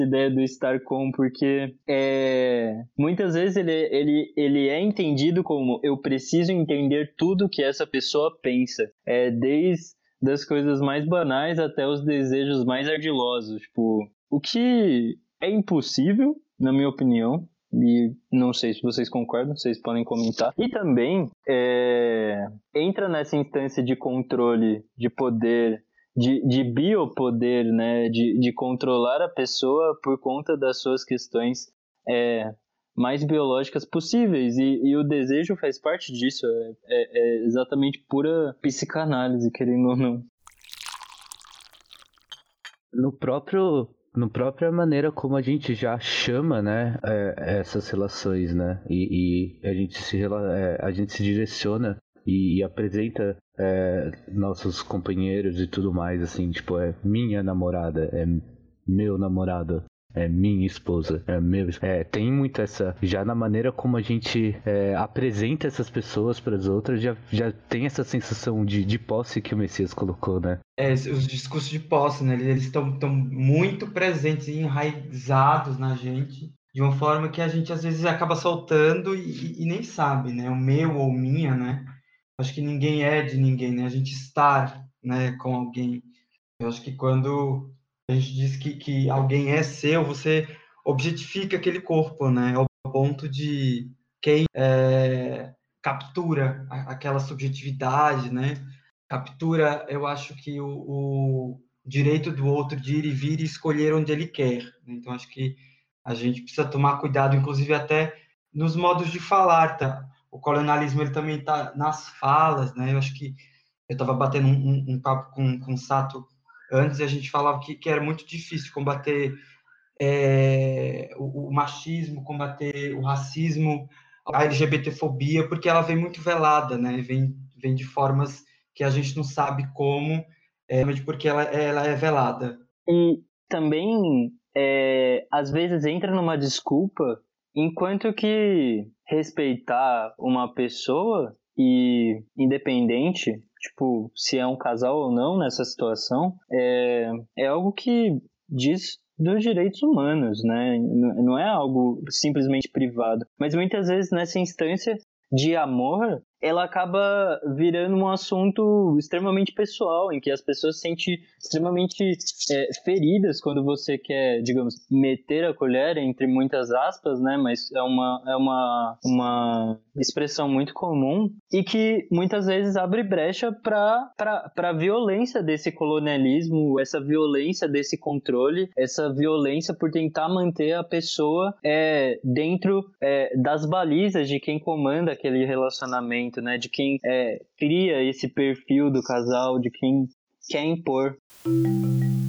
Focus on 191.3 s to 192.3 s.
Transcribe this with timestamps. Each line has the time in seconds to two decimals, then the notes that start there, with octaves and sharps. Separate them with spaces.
191.45 C3 E4
191.65 G3
191.83 C3
192.02 G3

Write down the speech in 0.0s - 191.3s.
ideia do estar com, porque é, muitas vezes ele, ele, ele é entendido como eu preciso entender tudo que essa pessoa pensa. É, desde das coisas mais banais até os desejos mais ardilosos. Tipo, o que é impossível, na minha opinião, e não sei se vocês concordam, vocês podem comentar. E também é, entra nessa instância de controle, de poder, de, de biopoder, né? De, de controlar a pessoa por conta das suas questões é, mais biológicas possíveis. E, e, o desejo faz parte disso. É, é, é exatamente pura psicanálise, querendo ou não. No próprio no própria maneira como a gente já chama, né, é, essas relações, né, e, e, a gente se é, a gente se direciona e, e apresenta é, nossos companheiros e tudo mais, assim, tipo, é minha namorada, é meu namorado, é minha esposa, é meu. É, tem muito essa. Já na maneira como a gente é, apresenta essas pessoas para as outras, já, já tem essa sensação de, de posse que o Messias colocou, né? É, os discursos de posse, né? Eles estão muito presentes e enraizados na gente. De uma forma que a gente às vezes acaba soltando e, e nem sabe, né? O meu ou minha, né? Acho que ninguém é de ninguém, né? A gente estar né, com alguém. Eu acho que quando a gente diz que, que alguém é seu, você objetifica aquele corpo, né? Ao ponto de quem é, captura aquela subjetividade, né? Captura, eu acho que o, o, direito do outro de ir e vir e escolher onde ele quer. Né? Então, acho que a gente precisa tomar cuidado, inclusive até nos modos de falar, tá? O colonialismo ele também está nas falas, né? Eu acho que eu estava batendo um, um, um, papo com, com o Sato Antes a gente falava que, que era muito difícil combater é, o, o, machismo, combater o racismo, a LGBTfobia, porque ela vem muito velada, né? Vem, vem de formas que a gente não sabe como, é, porque ela, ela é velada. E também, é, às vezes, entra numa desculpa, enquanto que respeitar uma pessoa e independente tipo, se é um casal ou não nessa situação, é, é algo que diz dos direitos humanos, né? Não é algo simplesmente privado. Mas muitas vezes nessa instância de amor, ela acaba virando um assunto extremamente pessoal, em que as pessoas se sentem extremamente é, feridas quando você quer, digamos, meter a colher, entre muitas aspas, né? Mas é uma, é uma, uma expressão muito comum e que muitas vezes abre brecha para a violência desse colonialismo, essa violência desse controle, essa violência por tentar manter a pessoa é, dentro é, das balizas de quem comanda aquele relacionamento né? De quem é, cria esse perfil do casal, de quem quer impor.